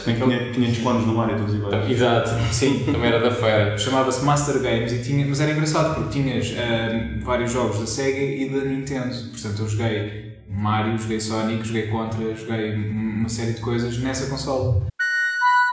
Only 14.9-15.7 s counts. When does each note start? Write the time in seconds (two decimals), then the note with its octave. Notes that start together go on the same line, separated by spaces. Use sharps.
14.99 F#6 A#6
15.41 B5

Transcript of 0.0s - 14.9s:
Tinha 500 planos no Mario todos iguais. Exato, sim, também era da feira. Chamava-se Master Games e tinha, mas era engraçado porque tinhas eh, vários jogos da Sega e da Nintendo. Portanto, eu joguei Mario, joguei Sonic, joguei Contra, joguei uma série de coisas nessa consola.